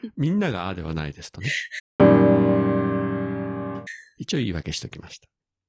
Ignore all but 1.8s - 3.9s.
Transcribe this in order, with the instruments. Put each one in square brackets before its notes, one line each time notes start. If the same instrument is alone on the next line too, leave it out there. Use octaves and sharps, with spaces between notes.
[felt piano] F#2 A#2 D#3 G3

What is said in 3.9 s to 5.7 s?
一応言い訳しときました。